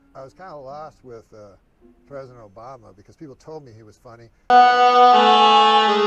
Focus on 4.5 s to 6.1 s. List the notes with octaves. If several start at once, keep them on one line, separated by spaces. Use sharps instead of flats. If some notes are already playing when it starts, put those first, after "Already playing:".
Already playing: B3 F#5
A3 G#5
G#3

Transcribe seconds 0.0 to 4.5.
I was kind of lost with President Obama because people told me he was funny,